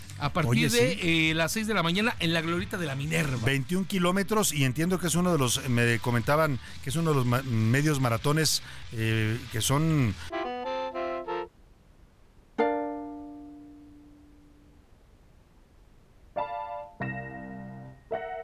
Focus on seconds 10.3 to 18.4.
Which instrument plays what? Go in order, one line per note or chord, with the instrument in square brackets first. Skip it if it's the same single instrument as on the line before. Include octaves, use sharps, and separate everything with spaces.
[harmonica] E4 F4 G4
B3
C4 A5
C4 F4 E5
F3 A4 A#4
[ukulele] D4 A#4 D5 F5
[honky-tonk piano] D5 F5 A5 B5
C2 F5 A#6 E7
A#4 E5 F#5 A#6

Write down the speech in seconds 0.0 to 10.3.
a partir Oye, de sí. eh, las 6 de la mañana en la glorita de la Minerva. 21 kilómetros y entiendo que es uno de los, me comentaban que es uno de los ma- medios maratones eh, que son,